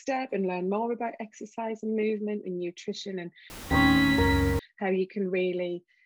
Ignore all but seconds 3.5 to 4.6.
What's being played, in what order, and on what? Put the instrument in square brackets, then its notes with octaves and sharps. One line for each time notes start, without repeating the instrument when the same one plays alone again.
[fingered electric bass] D#2 A2 [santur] C4 D#4 C#5 [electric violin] C#4 B6
[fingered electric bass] C#2 F#2 [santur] A#4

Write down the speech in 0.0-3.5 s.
step and learn more about exercise and movement and nutrition and